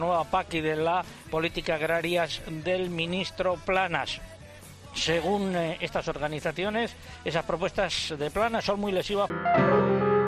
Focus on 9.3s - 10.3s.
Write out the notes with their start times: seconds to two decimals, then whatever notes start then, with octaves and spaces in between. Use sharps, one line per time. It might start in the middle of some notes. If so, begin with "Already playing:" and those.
Already playing: F2 E3 G3
9.45 F5
9.54 F2 C3 G3 E5
9.66 C#5
9.72 G#4
9.78 A#4
9.89 G4
10.01 G#4